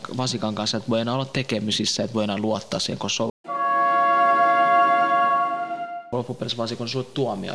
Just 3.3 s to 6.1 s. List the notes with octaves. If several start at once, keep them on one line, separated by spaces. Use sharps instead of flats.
C#5 F5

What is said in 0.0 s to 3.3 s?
vasikan kanssa, että voi enää olla tekemisissä, että voi enää luottaa siihen, koska se on